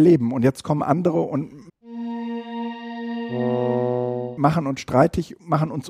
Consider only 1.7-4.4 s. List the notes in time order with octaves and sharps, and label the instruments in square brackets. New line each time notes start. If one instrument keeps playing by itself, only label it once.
[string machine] A#3 A#5
[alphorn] B2